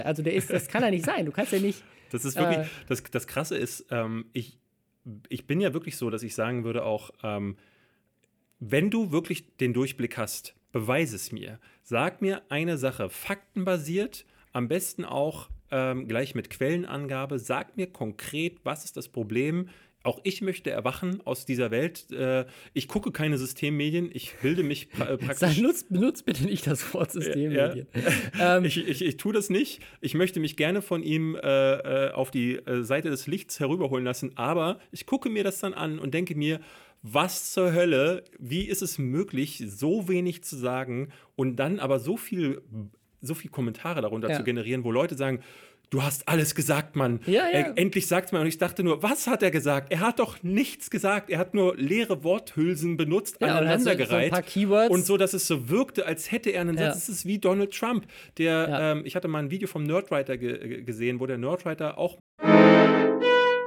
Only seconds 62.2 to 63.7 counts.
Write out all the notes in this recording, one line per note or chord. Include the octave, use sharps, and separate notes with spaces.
E3 G#3 C4 D#4 A4
B4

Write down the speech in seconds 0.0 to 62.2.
Also der ist, das kann er nicht sein. Du kannst ja nicht. Das ist wirklich, Äh. das, das Krasse ist, ähm, ich, ich bin ja wirklich so, dass ich sagen würde auch, ähm, wenn du wirklich den Durchblick hast, beweise es mir. Sag mir eine Sache, faktenbasiert, am besten auch ähm, gleich mit Quellenangabe. Sag mir konkret, was ist das Problem? Auch ich möchte erwachen aus dieser Welt. Äh, ich gucke keine Systemmedien, ich bilde mich pra äh, Sag, praktisch. nutzt, benutzt bitte nicht das Wort Systemmedien. Ähm, ich, ich, ich tue das nicht. Ich möchte mich gerne von ihm äh, äh, auf die äh, Seite des Lichts herüberholen lassen, aber ich gucke mir das dann an und denke mir, was zur Hölle, wie ist es möglich, so wenig zu sagen und dann aber so viel, so viel Kommentare darunter Ja. zu generieren, wo Leute sagen, Du hast alles gesagt, Mann. Ja, ja. Er, endlich sagt man. Und ich dachte nur, was hat er gesagt? Er hat doch nichts gesagt. Er hat nur leere Worthülsen benutzt, Ja, und hat so- so ein aneinandergereiht. paar Keywords. Und so, dass es so wirkte, als hätte er einen Ja. Satz. Es ist wie Donald Trump. Der, ähm, ich hatte mal ein Video vom Nerdwriter ge gesehen, wo der Nerdwriter auch